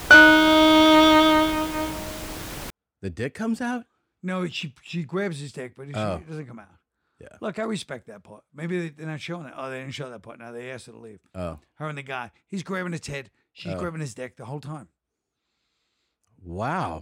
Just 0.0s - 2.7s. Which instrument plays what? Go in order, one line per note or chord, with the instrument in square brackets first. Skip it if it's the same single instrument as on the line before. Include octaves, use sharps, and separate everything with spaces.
[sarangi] D#4 [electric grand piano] F#6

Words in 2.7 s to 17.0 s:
The dick comes out? no, she she grabs his dick, but she, Oh. it doesn't come out. Yeah. Look, I respect that part. Maybe they- they're not showing it. Oh, they didn't show that part. Now they asked her to leave. Oh. Her and the guy. He's grabbing his head. She's oh. grabbing his dick the whole time. Wow.